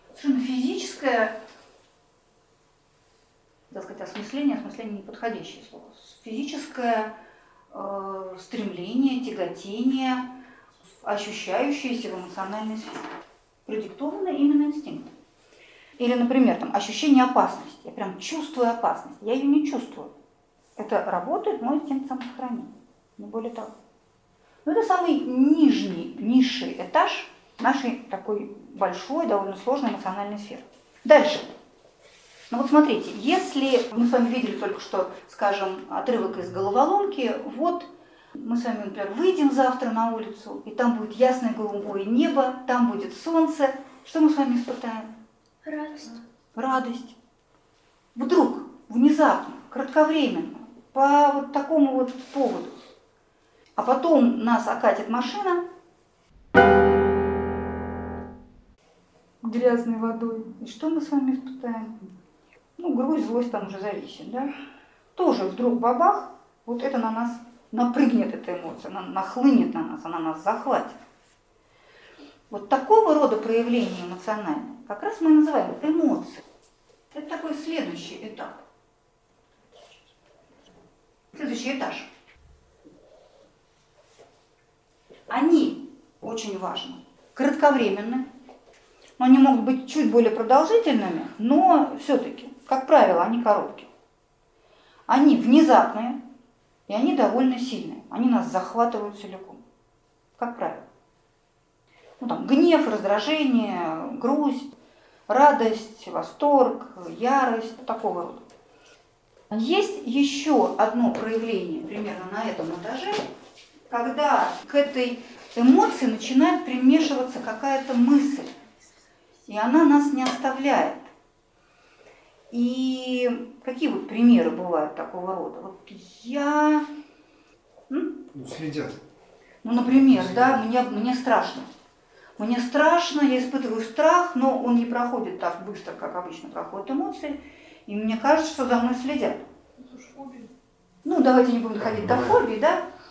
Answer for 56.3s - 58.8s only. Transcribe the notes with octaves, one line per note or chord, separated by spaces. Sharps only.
E1 G3 G4 B4 F5 F#6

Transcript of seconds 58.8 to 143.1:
грязной водой. И что мы с вами испытаем? Ну, грусть, злость там уже зависит, да? Тоже вдруг бабах, вот это на нас напрыгнет эта эмоция, она нахлынет на нас, она нас захватит. Вот такого рода проявления эмоциональные как раз мы называем эмоции. Это такой следующий этап. Следующий этаж. Они очень важны. Кратковременны, но они могут быть чуть более продолжительными, но все-таки, как правило, они короткие. Они внезапные, и они довольно сильные. Они нас захватывают целиком, как правило. Ну, там, гнев, раздражение, грусть, радость, восторг, ярость, такого рода. Есть еще одно проявление примерно на этом этаже, когда к этой эмоции начинает примешиваться какая-то мысль, и она нас не оставляет. И какие вот примеры бывают такого рода? Вот я... Ну, следят. Ну, например, да, мне, мне страшно. Мне страшно, я испытываю страх, но он не проходит так быстро, как обычно проходят эмоции. И мне кажется, что за мной следят. Ну, давайте не будем ходить до фобии, да?